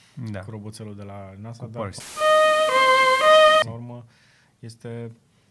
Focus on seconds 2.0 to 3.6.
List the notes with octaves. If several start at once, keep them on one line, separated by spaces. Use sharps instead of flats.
D#5
C5
D#5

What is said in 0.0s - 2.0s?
da. Cu roboțelul de la NASA, Cu dar Percy.